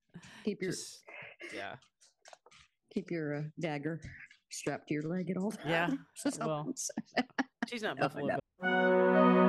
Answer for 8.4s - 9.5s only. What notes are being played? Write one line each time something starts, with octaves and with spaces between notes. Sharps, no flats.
F#3 B3 F#5
D#5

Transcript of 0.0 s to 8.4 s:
keep your Just- yeah keep your uh, dagger strapped to your leg at all times. Yeah, well, She's not No, Buffalo no.